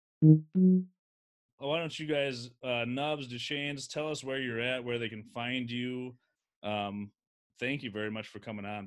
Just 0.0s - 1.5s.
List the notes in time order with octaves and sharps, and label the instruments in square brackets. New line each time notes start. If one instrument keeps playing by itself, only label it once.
[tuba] D#3
F#3